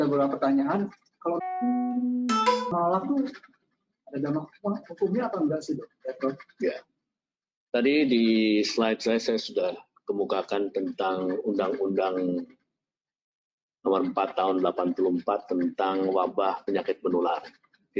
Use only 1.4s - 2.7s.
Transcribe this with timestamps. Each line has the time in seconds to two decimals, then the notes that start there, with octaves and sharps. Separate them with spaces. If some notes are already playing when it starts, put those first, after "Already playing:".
Already playing: F#4
1.62 B3
1.96 B3
2.29 A3 A4
2.46 B4